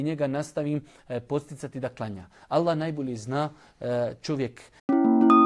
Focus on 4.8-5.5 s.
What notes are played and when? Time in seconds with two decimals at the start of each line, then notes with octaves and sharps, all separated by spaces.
4.89 C#4 E4
5.04 A#3
5.21 C#4 E4
5.30 D#6